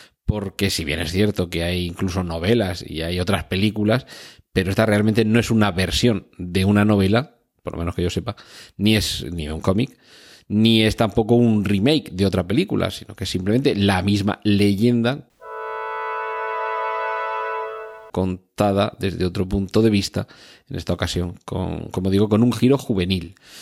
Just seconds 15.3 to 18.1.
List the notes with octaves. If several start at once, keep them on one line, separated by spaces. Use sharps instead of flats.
A4 B4 C#5 D#5 E5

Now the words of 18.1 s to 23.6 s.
contada desde otro punto de vista, en esta ocasión, con, como digo, con un giro juvenil.